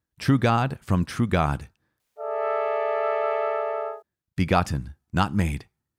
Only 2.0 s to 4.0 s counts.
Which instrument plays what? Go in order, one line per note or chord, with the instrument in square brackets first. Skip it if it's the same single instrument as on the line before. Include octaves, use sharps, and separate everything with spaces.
[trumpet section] G#4 A4 D5 E5